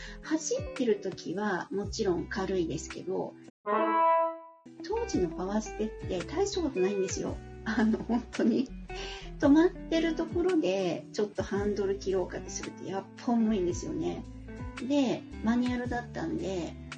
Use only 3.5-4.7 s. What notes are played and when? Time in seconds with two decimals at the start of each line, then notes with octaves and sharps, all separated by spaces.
3.67 G#3
3.73 A3
3.79 E4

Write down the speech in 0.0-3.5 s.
走ってる時はもちろん軽いですけど、